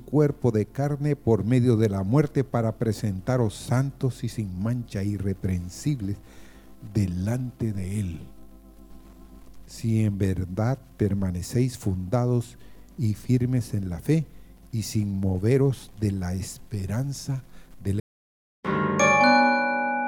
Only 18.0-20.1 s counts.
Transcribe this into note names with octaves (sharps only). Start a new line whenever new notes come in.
D2 G2 D#3
C#5 D5 G#5 D7
B3 G#5 F#6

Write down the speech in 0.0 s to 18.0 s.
cuerpo de carne por medio de la muerte para presentaros santos y sin mancha irreprensibles delante de él si en verdad permanecéis fundados y firmes en la fe y sin moveros de la esperanza del